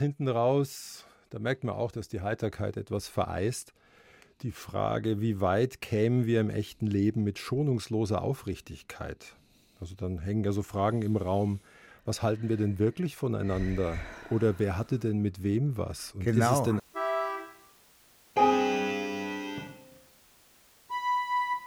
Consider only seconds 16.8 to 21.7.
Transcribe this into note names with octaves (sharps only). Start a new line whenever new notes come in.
E4 G4 E5
C4 D4 G#4 C5 G5
B5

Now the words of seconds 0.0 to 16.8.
hinten raus, da merkt man auch, dass die Heiterkeit etwas vereist. Die Frage, wie weit kämen wir im echten Leben mit schonungsloser Aufrichtigkeit? Also dann hängen ja so Fragen im Raum, was halten wir denn wirklich voneinander? Oder wer hatte denn mit wem was? Und genau, ist es denn